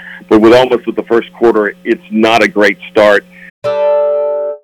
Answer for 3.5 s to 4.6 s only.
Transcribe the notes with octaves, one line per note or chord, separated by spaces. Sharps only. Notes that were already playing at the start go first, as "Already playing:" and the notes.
G3 D4 A4